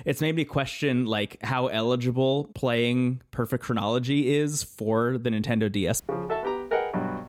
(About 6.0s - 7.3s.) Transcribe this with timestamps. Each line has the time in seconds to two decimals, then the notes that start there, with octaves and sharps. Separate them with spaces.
6.09 C#3 F3
6.29 F#4 A4 E5 A5
6.43 B3 G4 A#5
6.71 G#4 A#4 B4 D#5 F#5 G5
6.93 G2 B2 F#3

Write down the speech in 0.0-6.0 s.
It's made me question like how eligible playing Perfect Chronology is for the Nintendo DS